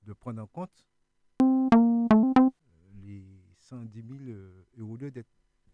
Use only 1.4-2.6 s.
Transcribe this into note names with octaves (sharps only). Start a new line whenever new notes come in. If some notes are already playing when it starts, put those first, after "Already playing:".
Already playing: C4
A#3
A3
C4
C4